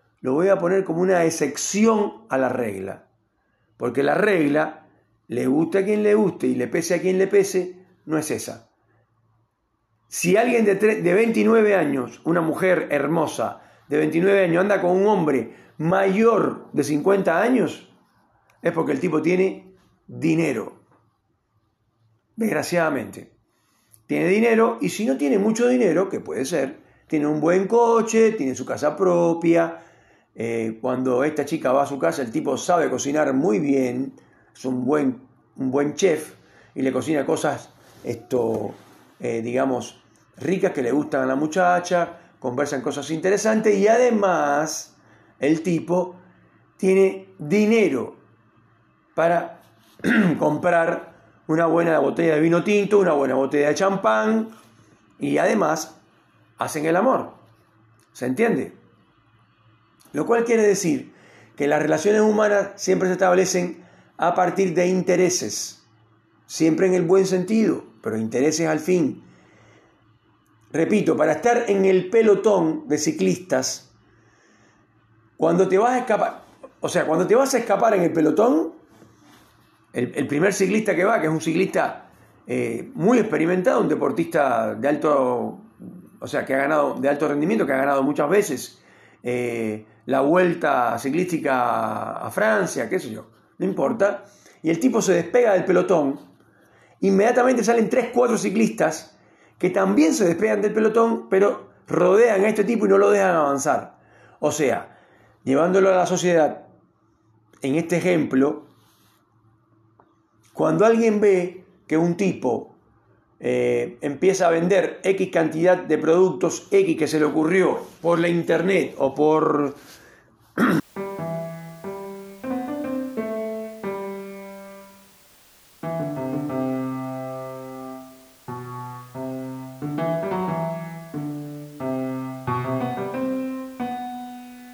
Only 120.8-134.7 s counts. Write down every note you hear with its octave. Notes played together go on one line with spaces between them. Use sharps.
G3
E3
G3
C4
B3
D4
C4
A3
G3
E3
D3
C3
D3
C3
B2
C3
D3
E3
G3
F#3
E3
D3
C3
B2
C3
B3
G3
C4
B3